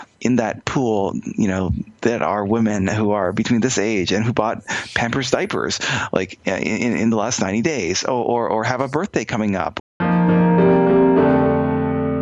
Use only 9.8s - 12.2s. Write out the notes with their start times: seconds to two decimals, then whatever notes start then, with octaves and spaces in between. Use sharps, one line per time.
10.00 F3 A#3 D#4
10.28 F3 A#3 D#4
10.58 C3 G3 A#3
10.87 C3 G3 A#3
11.16 F2 D3 A3 D4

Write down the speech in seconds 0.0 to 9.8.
in that pool, you know, that are women who are between this age and who bought Pampers diapers like in, in the last 90 days or, or, or have a birthday coming up